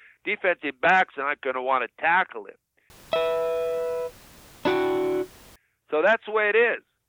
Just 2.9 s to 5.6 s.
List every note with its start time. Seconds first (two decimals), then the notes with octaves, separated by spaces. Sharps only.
3.13 B4 E5
4.65 D4 E4 F#4 G5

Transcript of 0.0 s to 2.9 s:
Defensive backs are not going to want to tackle him.